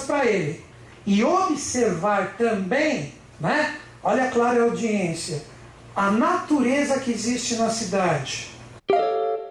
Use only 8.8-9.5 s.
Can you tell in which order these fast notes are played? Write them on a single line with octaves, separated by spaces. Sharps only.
G4 F5 D#5 A4 C#5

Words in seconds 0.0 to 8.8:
para ele. E observar também, né? Olha a clareaudiência, a natureza que existe na cidade